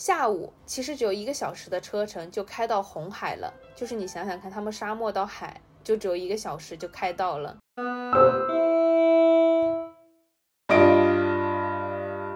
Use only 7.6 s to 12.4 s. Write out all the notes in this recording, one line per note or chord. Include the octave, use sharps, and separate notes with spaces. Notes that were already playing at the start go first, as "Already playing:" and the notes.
B3
C5 E6
E4
G2 D4 F4 D#5 D7